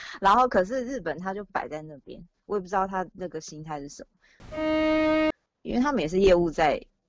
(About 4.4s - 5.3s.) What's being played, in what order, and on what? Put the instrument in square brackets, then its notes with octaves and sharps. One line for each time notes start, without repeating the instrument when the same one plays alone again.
[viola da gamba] D#4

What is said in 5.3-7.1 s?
因为他们也是业务在。